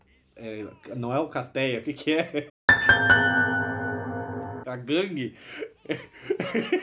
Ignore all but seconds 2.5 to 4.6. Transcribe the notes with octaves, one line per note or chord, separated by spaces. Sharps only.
A6
G6
F#6